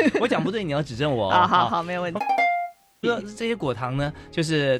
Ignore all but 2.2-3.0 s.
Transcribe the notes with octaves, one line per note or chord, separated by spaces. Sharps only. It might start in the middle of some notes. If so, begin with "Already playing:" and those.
G#5
G5
F5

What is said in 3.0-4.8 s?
他说这些果糖呢，就是。